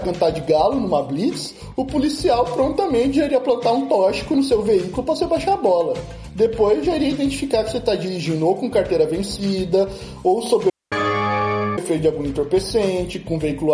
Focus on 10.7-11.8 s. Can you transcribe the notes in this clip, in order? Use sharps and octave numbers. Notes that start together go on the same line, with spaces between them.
G#2 G#4 D5 C#6 D7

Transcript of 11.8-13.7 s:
efeito de algum entorpecente, com veículo